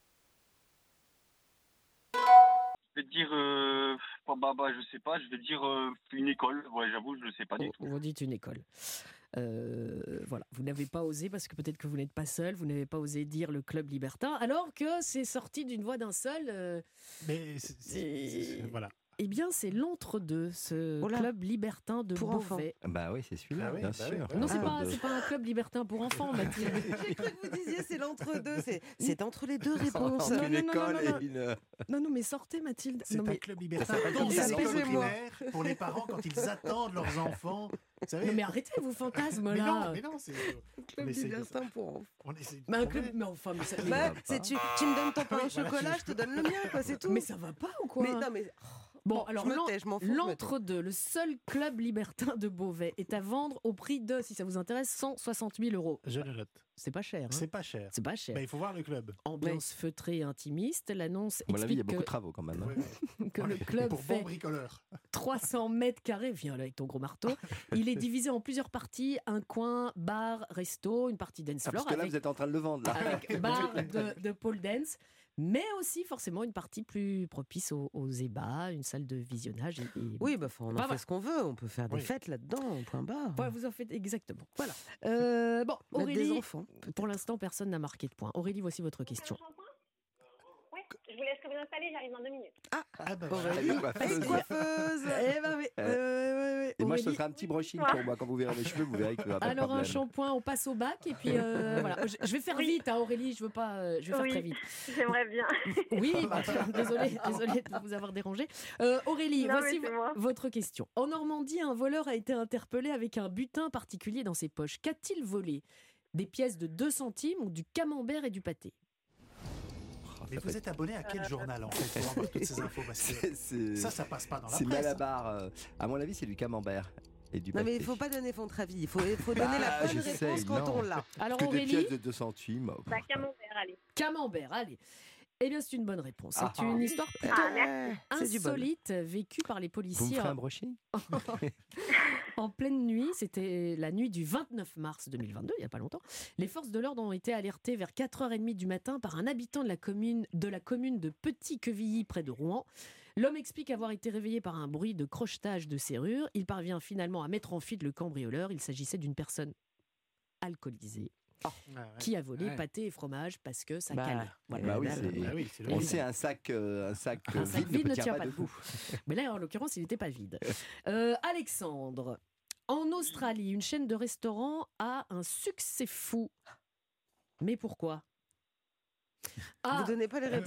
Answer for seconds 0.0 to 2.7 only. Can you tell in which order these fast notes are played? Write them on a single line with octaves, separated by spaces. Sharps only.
B4 C5 E5 F#5